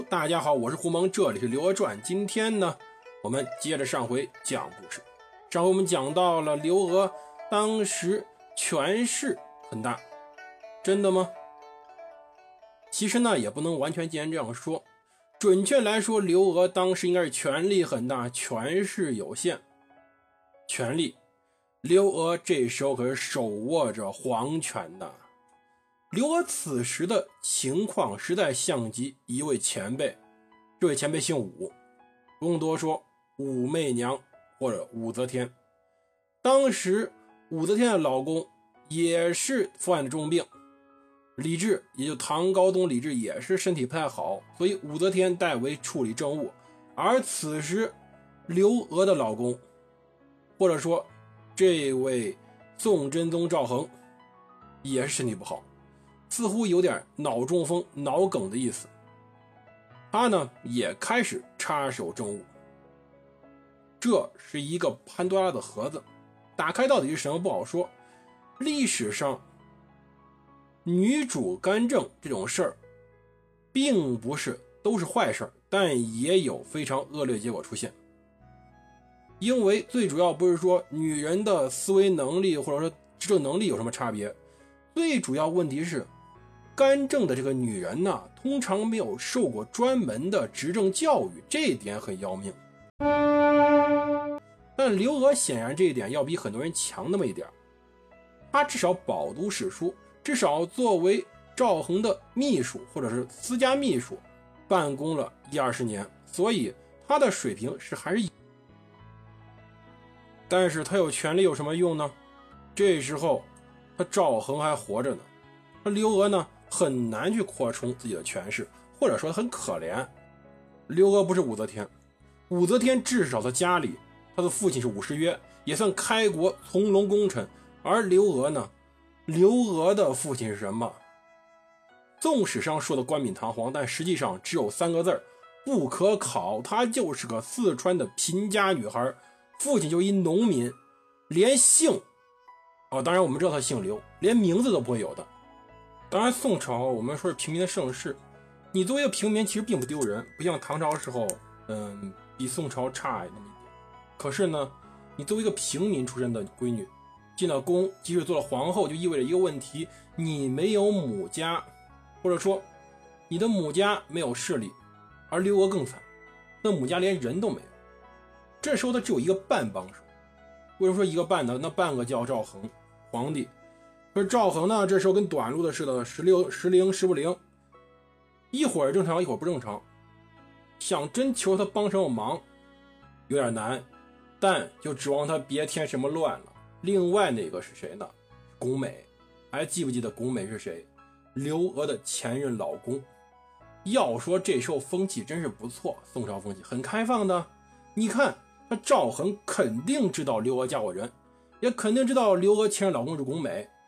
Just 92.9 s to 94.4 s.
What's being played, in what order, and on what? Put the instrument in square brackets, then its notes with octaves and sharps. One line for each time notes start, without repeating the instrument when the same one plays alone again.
[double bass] D4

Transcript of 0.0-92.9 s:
大家好，我是胡蒙，这里是《刘娥传》。今天呢，我们接着上回讲故事。上回我们讲到了刘娥当时权势很大，真的吗？其实呢，也不能完全既然这样说。准确来说，刘娥当时应该是权力很大，权势有限。权力，刘娥这时候可是手握着皇权的。刘娥此时的情况实在像极一位前辈，这位前辈姓武，不用多说，武媚娘或者武则天。当时武则天的老公也是犯了重病。李治，也就唐高宗李治也是身体不太好，所以武则天代为处理政务。而此时，刘娥的老公，或者说这位宋真宗赵恒，也是身体不好，似乎有点脑中风、脑梗的意思。他呢也开始插手政务。这是一个潘多拉的盒子，打开到底是什么不好说。历史上。女主干政这种事儿，并不是都是坏事儿，但也有非常恶劣结果出现。因为最主要不是说女人的思维能力或者说执政能力有什么差别，最主要问题是，干政的这个女人呢，通常没有受过专门的执政教育，这一点很要命。